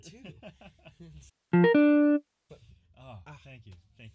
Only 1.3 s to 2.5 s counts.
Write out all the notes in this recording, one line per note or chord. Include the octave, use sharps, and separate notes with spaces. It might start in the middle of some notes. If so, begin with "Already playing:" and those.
F3
A#4
D4